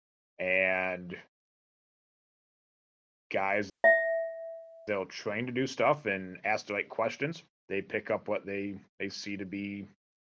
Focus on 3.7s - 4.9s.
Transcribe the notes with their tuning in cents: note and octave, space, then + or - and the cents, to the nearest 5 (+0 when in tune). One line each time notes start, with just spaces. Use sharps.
E5 -5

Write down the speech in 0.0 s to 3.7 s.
And guys